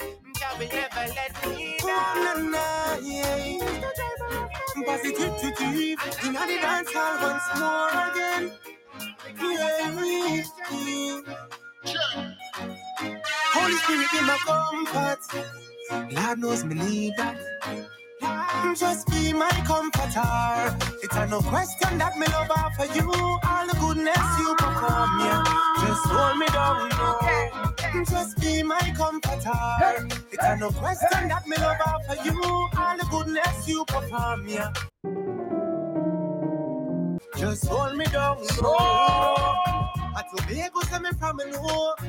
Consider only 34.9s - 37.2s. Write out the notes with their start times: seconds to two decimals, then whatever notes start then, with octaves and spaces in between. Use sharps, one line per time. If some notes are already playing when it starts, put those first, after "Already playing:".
35.04 F#3 G4
35.16 G4
35.27 A#2 F#4
35.38 F4
35.50 G3 E4
35.73 D#3
35.95 F3 D#4
36.18 D3
36.42 D#3 D#4
36.65 C3
36.88 F3